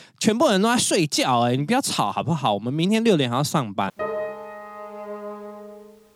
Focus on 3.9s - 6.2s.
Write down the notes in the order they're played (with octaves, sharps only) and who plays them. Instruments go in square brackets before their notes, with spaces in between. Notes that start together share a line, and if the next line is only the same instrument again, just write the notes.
[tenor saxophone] G#3 [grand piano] A4 D#5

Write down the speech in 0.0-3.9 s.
全部人都在睡觉、欸，哎，你不要吵好不好？我们明天六点还要上班。